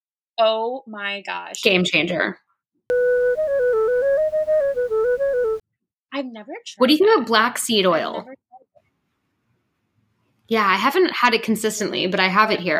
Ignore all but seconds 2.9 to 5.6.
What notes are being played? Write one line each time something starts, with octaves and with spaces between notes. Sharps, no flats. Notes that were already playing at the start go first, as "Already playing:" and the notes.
Already playing: B4
D#5
C#5
B4
A4
B4
C#5
D#5
D#5
D#5
C#5
B4
A4
B4
C#5
B4
A4